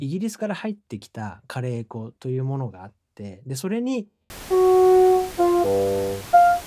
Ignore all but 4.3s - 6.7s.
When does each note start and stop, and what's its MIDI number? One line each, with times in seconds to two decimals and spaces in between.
4.50 5.22 66
5.38 5.59 65
5.64 6.13 43
6.32 6.52 77